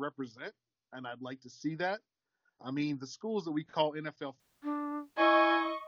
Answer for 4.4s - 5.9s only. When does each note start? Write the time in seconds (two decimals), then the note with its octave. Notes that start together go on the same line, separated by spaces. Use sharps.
4.63 D4
5.18 E4 D#5 G#5 C#6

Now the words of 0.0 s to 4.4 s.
represent. And I'd like to see that. I mean, the schools that we call NFL